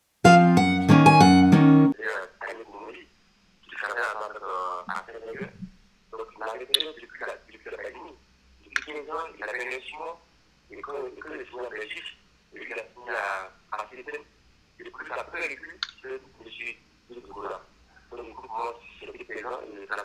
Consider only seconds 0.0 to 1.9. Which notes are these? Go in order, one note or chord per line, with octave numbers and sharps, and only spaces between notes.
F3 C4 F4 F5
F#2 F#5
D#3 A#3 C#4
G#5
F#2 F#5
D#3 A#3 C#4